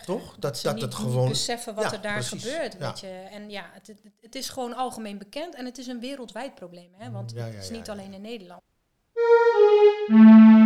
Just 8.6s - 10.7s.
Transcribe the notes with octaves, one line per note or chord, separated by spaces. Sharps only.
A#4
G#4
A3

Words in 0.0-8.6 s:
Toch? Dat- ze dat niet, het niet gewoon- beseffen wat er daar precies. gebeurt. Weet je. En ja, het, het, is gewoon algemeen bekend en het is een wereldwijd probleem. Hè? Want ja, het is niet alleen in Nederland.